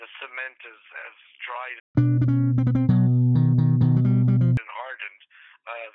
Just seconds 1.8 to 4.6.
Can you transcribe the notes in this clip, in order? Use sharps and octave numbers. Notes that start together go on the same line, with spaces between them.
B2 D4
D4
C#4
C4
B3
C4
B2 F#3
D#3
D#3
B2 D#3
F#3
G3
G3
F3